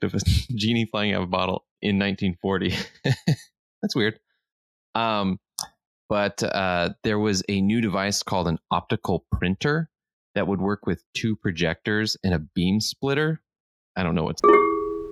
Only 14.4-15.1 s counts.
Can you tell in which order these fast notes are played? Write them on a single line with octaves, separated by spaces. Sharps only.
G#4 E4 G4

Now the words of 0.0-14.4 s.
of a genie flying out of a bottle in 1940. That's weird. Um, but uh, there was a new device called an optical printer that would work with two projectors and a beam splitter. I don't know what